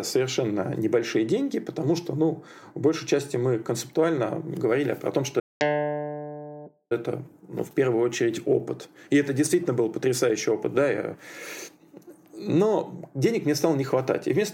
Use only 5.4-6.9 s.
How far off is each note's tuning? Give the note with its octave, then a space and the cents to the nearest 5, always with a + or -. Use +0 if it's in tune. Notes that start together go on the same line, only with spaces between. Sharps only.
D3 +15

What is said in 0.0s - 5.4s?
совершенно небольшие деньги, потому что, ну, в большей части мы концептуально говорили о том, что